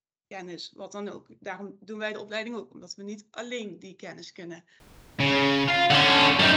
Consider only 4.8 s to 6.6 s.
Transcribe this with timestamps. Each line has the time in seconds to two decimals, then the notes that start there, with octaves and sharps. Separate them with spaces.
5.20 C#3
5.68 F4 F5
5.91 D3 C#4 F#5 A5
6.39 F#2 G3 D#4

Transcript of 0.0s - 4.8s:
kennis, wat dan ook. Daarom doen wij de opleiding ook, omdat we niet alleen die kennis kunnen